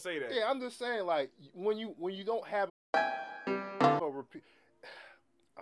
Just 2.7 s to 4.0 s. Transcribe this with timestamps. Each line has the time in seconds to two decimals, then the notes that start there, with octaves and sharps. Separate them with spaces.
2.94 E5 G5 G#5
3.47 G3
3.80 D3 E3 F4